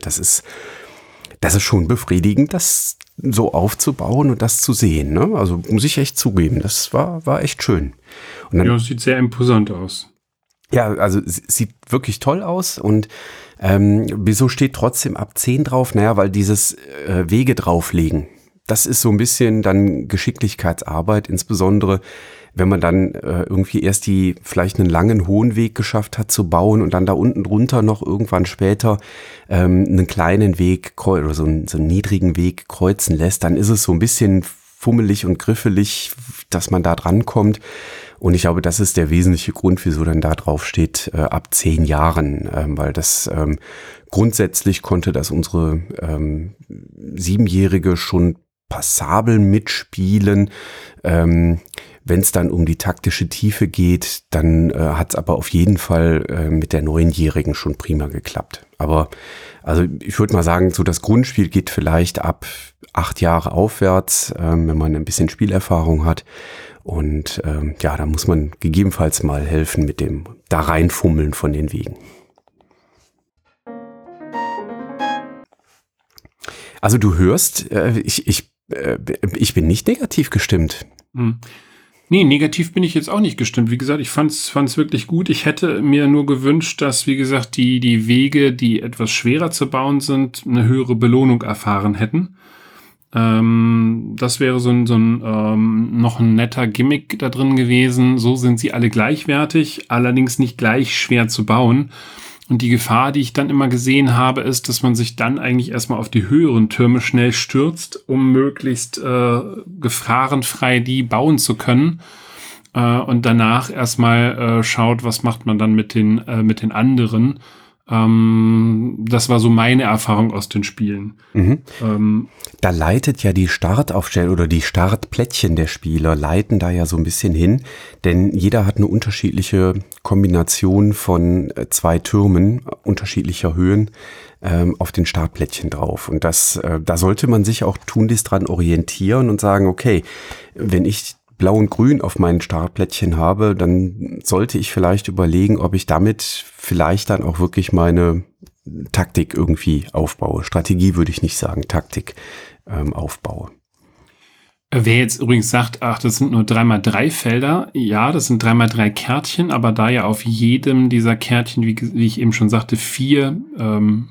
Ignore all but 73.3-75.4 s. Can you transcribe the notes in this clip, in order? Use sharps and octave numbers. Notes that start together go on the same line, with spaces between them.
A#3 C#4
F4
D#4
A#3 C#4 A#5
G#3
A#3
C4
C#4
C4 D#4 G#5